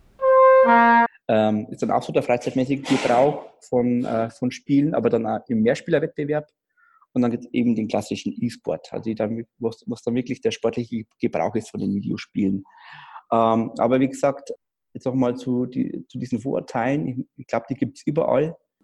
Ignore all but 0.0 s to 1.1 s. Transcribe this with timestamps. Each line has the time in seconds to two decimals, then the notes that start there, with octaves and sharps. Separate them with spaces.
0.22 C5
0.65 A#3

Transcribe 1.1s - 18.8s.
ähm, ist dann auch so der freizeitmäßige Gebrauch von, äh, von Spielen, aber dann auch im Mehrspielerwettbewerb. Und dann gibt es eben den klassischen E-Sport, also dann, was, was dann wirklich der sportliche Gebrauch ist von den Videospielen. Ähm, aber wie gesagt, jetzt auch mal zu, die, zu diesen Vorurteilen, ich, ich glaube, die gibt es überall.